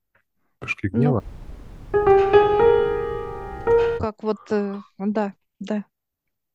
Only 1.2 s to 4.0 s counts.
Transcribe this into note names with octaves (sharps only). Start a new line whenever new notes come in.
G#4
G4
G#4
A#4
A#4